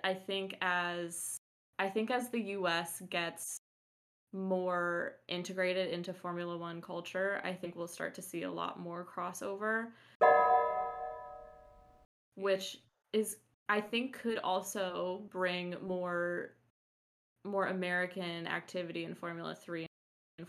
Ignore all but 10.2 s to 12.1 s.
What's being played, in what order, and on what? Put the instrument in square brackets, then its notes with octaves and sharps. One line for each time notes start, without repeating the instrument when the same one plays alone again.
[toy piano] A#4 D5 D#5 F#5 B5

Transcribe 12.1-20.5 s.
which is i think could also bring more more american activity in formula 3 and